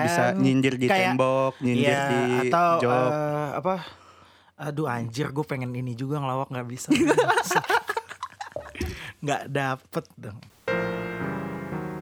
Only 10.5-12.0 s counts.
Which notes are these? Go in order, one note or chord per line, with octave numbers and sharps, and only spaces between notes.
A#1 A2 F3 A#4 C5
F#2 C#3 E3 G3
D#2 D#3 F#3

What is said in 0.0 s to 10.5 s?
bisa nyindir di Kayak- tembok, nyindir Iya, di atau jok. eh, apa aduh anjir gue pengen ini juga ngelawak nggak bisa. Nggak dapet dong.